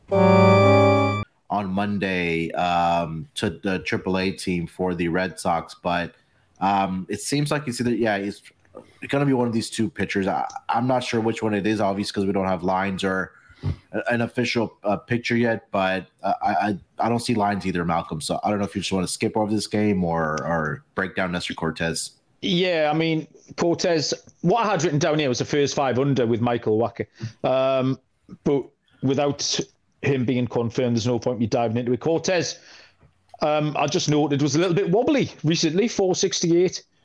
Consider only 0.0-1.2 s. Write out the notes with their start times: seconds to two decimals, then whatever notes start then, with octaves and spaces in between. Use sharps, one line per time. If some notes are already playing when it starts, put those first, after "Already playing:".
0.12 G#2 F#3 G3 D6
0.61 C#4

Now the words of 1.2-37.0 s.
on Monday um, to the AAA team for the Red Sox, but um, it seems like he's either yeah he's going to be one of these two pitchers. I, am not sure which one it is, obviously, because we don't have lines or an official uh, picture yet. But uh, I, I, don't see lines either, Malcolm. So I don't know if you just want to skip over this game or or break down Nestor Cortes. Yeah, I mean Cortes, What I had written down here was the first five under with Michael Wacha, um, but without him being confirmed, there's no point me diving into it. Cortes, um, I just noted was a little bit wobbly recently, 468